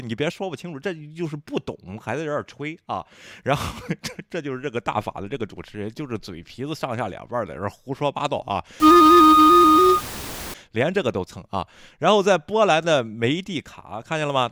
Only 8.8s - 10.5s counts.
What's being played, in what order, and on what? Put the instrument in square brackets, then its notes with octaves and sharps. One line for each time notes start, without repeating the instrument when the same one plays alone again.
[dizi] D#4 [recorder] D#6
[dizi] F4
D#4
F4
D#4
D#4
F4
D#4
F#4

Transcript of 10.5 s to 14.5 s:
连这个都蹭啊！然后在波兰的梅蒂卡看见了吗？